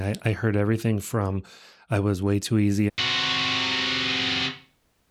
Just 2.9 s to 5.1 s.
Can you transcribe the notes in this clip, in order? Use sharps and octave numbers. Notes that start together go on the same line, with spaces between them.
C3 F#4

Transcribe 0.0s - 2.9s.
I, I heard everything from I was way too easy